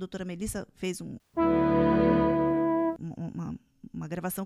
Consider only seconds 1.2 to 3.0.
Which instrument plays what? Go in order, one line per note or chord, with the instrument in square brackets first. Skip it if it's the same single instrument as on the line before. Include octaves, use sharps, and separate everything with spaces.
[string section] D2 D3 F#3 B3 [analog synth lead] E4